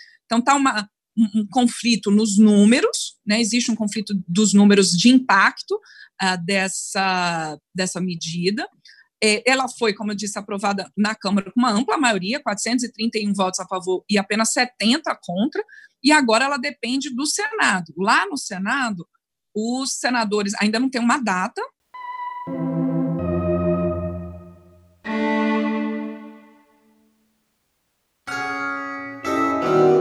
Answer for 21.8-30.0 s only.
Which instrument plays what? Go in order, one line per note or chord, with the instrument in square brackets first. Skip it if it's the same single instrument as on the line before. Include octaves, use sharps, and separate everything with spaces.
[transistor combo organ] B5
E3 C4
F2 D#5
[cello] A3 D4
[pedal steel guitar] C#4 F6 [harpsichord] G#4 F#5
[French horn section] C#4 E4 [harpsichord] G4 A4 D#5 [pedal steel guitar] E5
[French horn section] D#3 F#4 [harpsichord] E3 G3 [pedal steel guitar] B3 C4